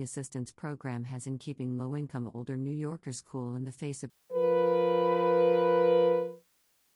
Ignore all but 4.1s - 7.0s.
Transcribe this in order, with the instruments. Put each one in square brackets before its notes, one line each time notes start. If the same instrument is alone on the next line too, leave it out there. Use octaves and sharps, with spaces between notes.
[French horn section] F3 A#4 B4